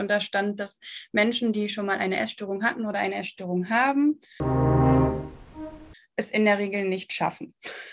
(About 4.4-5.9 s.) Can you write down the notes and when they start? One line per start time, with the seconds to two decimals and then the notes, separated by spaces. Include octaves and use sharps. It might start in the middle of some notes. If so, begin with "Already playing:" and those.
Already playing: D2 C3 D#3
4.68 C4
5.55 D#4